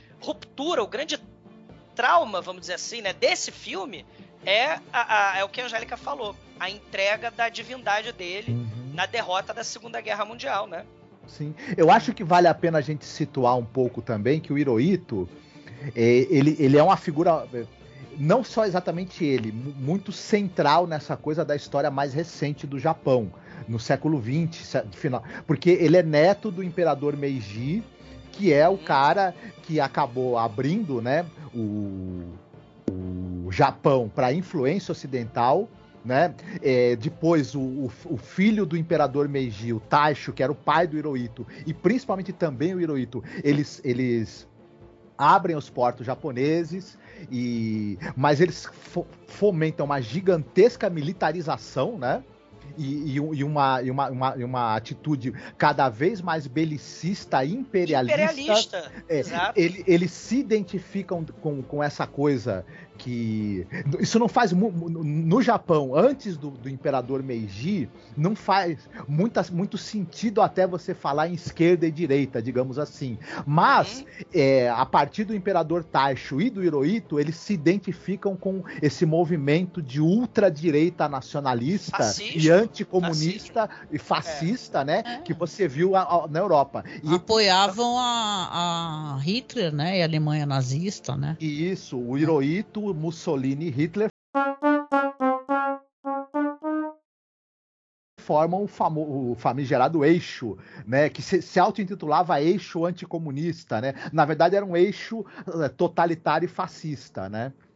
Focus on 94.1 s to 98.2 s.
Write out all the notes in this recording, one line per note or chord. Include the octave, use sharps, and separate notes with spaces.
C#4
D4
C#4
C4
C#4
C#4
D4
D#4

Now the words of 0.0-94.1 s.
ruptura, o grande trauma, vamos dizer assim, né, desse filme é, a, a, é o que a Angélica falou, a entrega da divindade dele uhum. na derrota da Segunda Guerra Mundial, né? Sim. Eu acho que vale a pena a gente situar um pouco também que o Hirohito, é, ele, ele é uma figura é, não só exatamente ele, muito central nessa coisa da história mais recente do Japão, no século XX, final, porque ele é neto do imperador Meiji, que é o uhum. cara que acabou abrindo, né, o, o Japão para a influência ocidental. Né? É, depois o, o, o, filho do imperador Meiji, o Taisho, que era o pai do Hirohito, e principalmente também o Hirohito, eles, eles abrem os portos japoneses, e mas eles fo fomentam uma gigantesca militarização, né? E, e, e, uma, e uma, uma, uma, atitude cada vez mais belicista, imperialista. Imperialista, é, exato. Ele, eles se identificam com, com essa coisa que isso não faz no Japão antes do, do, imperador Meiji não faz muita, muito sentido até você falar em esquerda e direita digamos assim mas uhum. é, a partir do imperador Taisho e do Hirohito eles se identificam com esse movimento de ultradireita nacionalista Fascismo. E anticomunista Fascismo. e fascista é. né é. que você viu a, a, na Europa e, apoiavam a, a Hitler né e a Alemanha nazista né isso o Hirohito Mussolini e Hitler